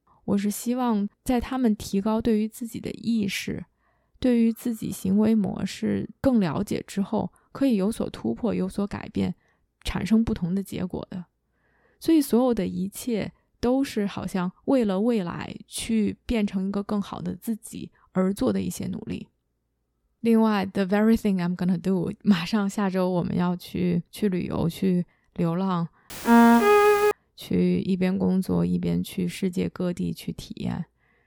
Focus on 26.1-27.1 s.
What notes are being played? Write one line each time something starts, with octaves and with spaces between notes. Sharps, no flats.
A#3
G#4